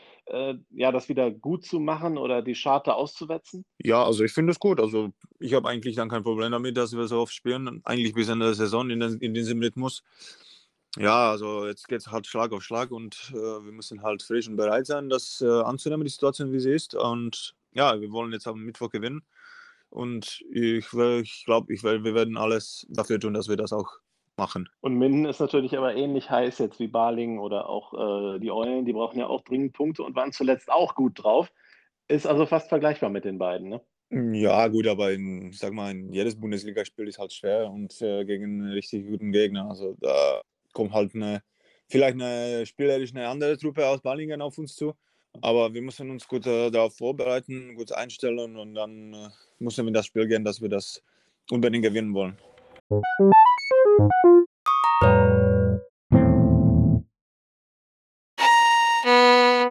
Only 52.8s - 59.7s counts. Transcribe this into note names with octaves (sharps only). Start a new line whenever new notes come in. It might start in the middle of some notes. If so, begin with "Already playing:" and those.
G#2
F#5
G3
A5
B5
C#7
C5
G#4
G#2
F#5
F4
C#6 D#6
A#5
F2 A2 G3 B4 C#5
D#1 E2 A2 C4
A#5
B3